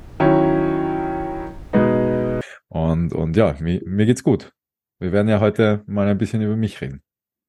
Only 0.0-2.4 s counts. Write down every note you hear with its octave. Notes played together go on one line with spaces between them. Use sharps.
D#3 F#3 C#4 E4
B2 G#3 B3 D#4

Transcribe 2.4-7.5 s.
Und, und ja, mir, mir geht's gut. Wir werden ja heute mal ein bisschen über mich reden.